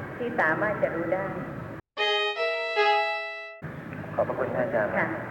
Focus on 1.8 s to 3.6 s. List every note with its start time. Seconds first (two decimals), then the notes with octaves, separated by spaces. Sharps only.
1.97 G#4 D#5
2.37 A#4 E5
2.76 G#4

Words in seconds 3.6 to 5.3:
ขอบพระคุณท่านอาจารย์ค่ะ